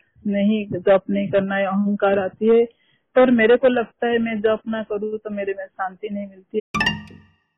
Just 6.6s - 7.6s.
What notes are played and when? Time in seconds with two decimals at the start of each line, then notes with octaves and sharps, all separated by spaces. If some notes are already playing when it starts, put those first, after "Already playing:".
6.75 D6
6.81 A5
6.87 A#5